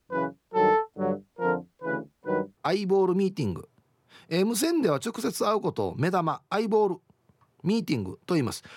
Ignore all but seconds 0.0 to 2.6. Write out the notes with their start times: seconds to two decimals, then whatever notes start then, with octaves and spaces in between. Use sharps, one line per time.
0.10 F#2 C#3 E3 B4
0.53 G2 D#3 F#3 A4
0.97 G2 D3 F#3
1.39 F2 D3 F3 A#4
1.82 D2 C#3 E3 B4
2.25 G2 D#3 F#3 B4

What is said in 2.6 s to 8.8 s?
アイボールミーティング、えー、無線では直接会うこと。を目玉。アイボール。ミーティングと言います。